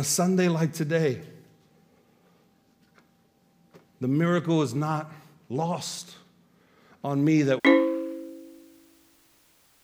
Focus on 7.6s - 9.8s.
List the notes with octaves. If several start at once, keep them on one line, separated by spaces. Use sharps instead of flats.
C#4 E4 C5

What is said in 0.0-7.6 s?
a Sunday like today, the miracle is not lost on me that